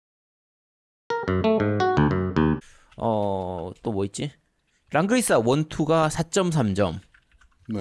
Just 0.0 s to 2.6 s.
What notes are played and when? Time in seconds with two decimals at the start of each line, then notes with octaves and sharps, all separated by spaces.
1.10 A#4
1.28 F#2
1.44 A3
1.60 G#2
1.80 F#4
1.97 D2
2.11 F#2
2.36 D#2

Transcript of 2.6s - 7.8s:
어, 또뭐 있지? 랑그리사 1, 2가 4.3점. 네.